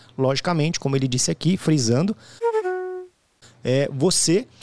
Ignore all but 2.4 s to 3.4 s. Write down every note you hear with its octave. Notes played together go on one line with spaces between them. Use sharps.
A#4
A4
F#4